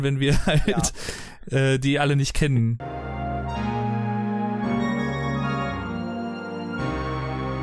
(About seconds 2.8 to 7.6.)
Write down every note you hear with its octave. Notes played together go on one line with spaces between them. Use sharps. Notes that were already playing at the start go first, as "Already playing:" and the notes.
Already playing: C#2 C3 D#3 F5
A#5
A#2 G#3 G#5
C#2 C#3 G3 A#3 C#6
A#6
G#6
A#6
D#6
F6
G2 F3 A#3
C2 C3 D#3 C#6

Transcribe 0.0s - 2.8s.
wenn wir halt äh, die alle nicht kennen.